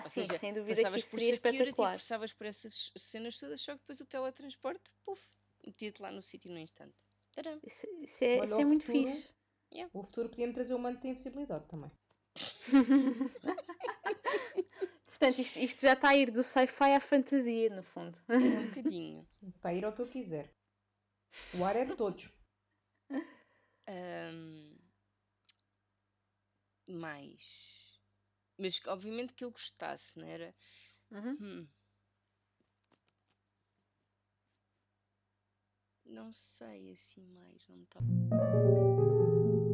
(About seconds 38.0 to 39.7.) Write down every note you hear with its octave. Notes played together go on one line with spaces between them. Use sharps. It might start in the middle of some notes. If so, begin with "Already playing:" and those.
Already playing: A#2
F3
A3 D#5
C#5
D5
A#2 G#4
G4
E2 G4
C#3 G#4
A4
E3 G#4
A3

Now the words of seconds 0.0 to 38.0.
Ou sim, seja, sem dúvida que isso seria espetacular. Passavas por essas cenas todas, só que depois o teletransporte, puf, metia-te lá no sítio no instante. Tadam. Isso, isso é, isso é muito futuro, fixe. Yeah. O futuro podia-me trazer um manto de invisibilidade também. Portanto, isto, isto já está a ir do sci-fi à fantasia, no fundo. Um bocadinho. Está a ir ao que eu quiser. O ar é de todos. Um, mais. Mas obviamente que eu gostasse, não era? Uhum. Hum. Não sei assim mais, não me está